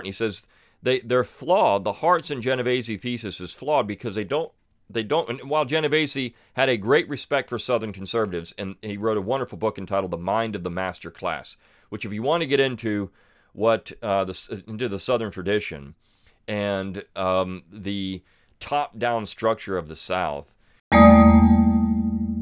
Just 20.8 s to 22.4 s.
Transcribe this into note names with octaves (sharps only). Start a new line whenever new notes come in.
E2 G3 A3 A#3 D5 D#6